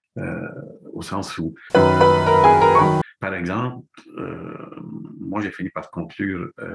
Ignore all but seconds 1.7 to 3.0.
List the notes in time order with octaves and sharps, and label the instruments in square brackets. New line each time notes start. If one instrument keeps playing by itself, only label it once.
[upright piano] F#2 D#3 F#3 B4 B5
B4 B5
A#4 A#5
G#4 G#5
A#4 A#5
C#6
D#3 F#3 B4 B5